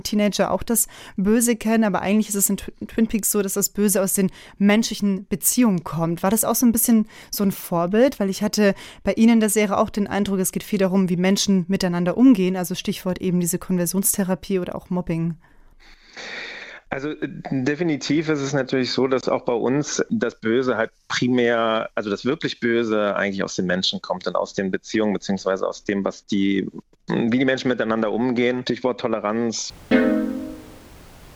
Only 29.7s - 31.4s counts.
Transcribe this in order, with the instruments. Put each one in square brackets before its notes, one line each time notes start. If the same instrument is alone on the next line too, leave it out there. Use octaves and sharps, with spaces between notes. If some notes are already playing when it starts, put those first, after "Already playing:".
[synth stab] A3 B3 C4 D#4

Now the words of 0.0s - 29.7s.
Teenager auch das Böse kennen. Aber eigentlich ist es in Twin Peaks so, dass das Böse aus den menschlichen Beziehungen kommt. War das auch so ein bisschen so ein Vorbild? Weil ich hatte bei Ihnen in der Serie auch den Eindruck, es geht viel darum, wie Menschen miteinander umgehen. Also Stichwort eben diese Konversionstherapie oder auch Mobbing. Also äh, definitiv ist es natürlich so, dass auch bei uns das Böse halt primär, also das wirklich Böse eigentlich aus den Menschen kommt und aus den Beziehungen beziehungsweise aus dem, was die wie die Menschen miteinander umgehen, Stichwort Toleranz